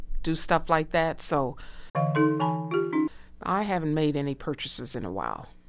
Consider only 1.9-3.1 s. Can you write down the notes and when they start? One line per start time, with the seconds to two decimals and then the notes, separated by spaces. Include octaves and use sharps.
1.95 D3 E3 D#5 F5
2.15 D#4 A4 C6
2.40 E3 G#5 A5 B5
2.71 F4 G4
2.93 C#4 D#4